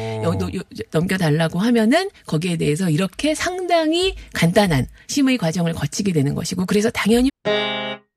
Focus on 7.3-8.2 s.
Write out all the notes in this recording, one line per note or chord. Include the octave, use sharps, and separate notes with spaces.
C3 G#3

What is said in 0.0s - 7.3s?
여- 너- 요- 넘겨 달라고 하면은 거기에 대해서 이렇게 상당히 간단한 심의 과정을 거치게 되는 것이고 그래서 당연히